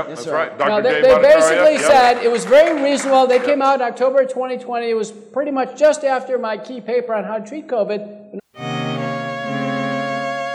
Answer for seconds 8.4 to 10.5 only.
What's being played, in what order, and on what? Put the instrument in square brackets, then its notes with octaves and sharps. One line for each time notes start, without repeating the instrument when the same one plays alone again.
[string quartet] C3 D#3 A#3 C#4 D#5 F#5
C#5 F5
C#3 A3 C4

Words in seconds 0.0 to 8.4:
Yep, that's right. Dr. Now, they, they basically yep. said it was very reasonable. They came out in October 2020. It was pretty much just after my key paper on how to treat COVID in